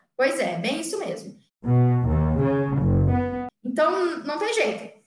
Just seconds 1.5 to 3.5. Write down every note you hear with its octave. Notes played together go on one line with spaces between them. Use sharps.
B2
D#2
C#3
F#1
B3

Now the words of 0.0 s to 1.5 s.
Pois é, bem isso mesmo.